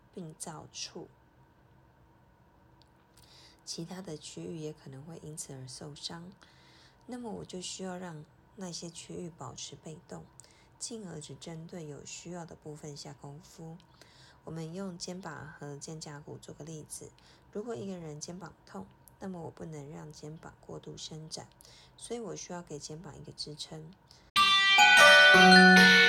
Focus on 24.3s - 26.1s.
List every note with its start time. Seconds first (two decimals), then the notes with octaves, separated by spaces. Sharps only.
24.37 G4 D6
24.78 F#5 G#5 D#7
24.97 D5 E5 A#5 G7
25.34 F#3
25.52 F#6 A6
25.77 F#4 G#4 A#4 C#6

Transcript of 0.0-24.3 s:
病灶处，其他的区域也可能会因此而受伤。那么，我就需要让那些区域保持被动，进而只针对有需要的部分下功夫。我们用肩膀和肩胛骨做个例子。如果一个人肩膀痛，那么我不能让肩膀过度伸展，所以我需要给肩膀一个支撑，